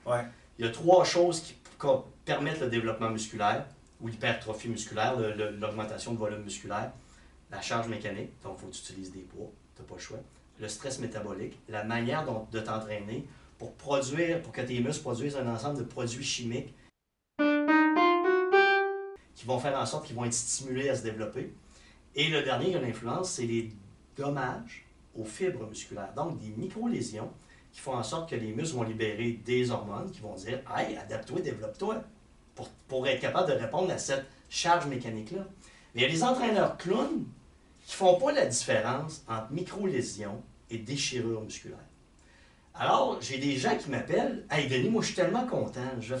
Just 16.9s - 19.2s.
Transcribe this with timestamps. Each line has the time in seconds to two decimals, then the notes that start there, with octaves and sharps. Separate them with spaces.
17.39 D4
17.68 D#4
17.96 F4
18.24 F#4
18.52 G4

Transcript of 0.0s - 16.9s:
Ouais. Il y a trois choses qui permettent le développement musculaire ou l'hypertrophie musculaire, l'augmentation de volume musculaire. La charge mécanique, donc il faut que tu utilises des poids, tu n'as pas le choix. Le stress métabolique, la manière dont- de t'entraîner pour produire, pour que tes muscles produisent un ensemble de produits chimiques